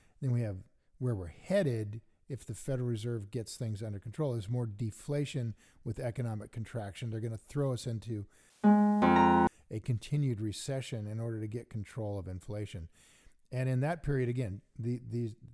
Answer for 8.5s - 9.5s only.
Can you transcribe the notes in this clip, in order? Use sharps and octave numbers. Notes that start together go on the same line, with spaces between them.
G#3
F2
A#5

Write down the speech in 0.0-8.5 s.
Then we have where we're headed if the Federal Reserve gets things under control is more deflation with economic contraction. They're going to throw us into